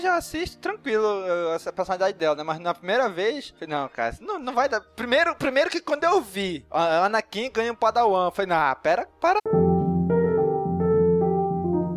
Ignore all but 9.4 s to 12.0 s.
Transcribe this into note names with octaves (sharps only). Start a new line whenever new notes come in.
A4
F2 G4
F2
C3 A#4
A4
D#3 G4
F2
A4
F2
D#3 G4
F2
F4
D#4
D#3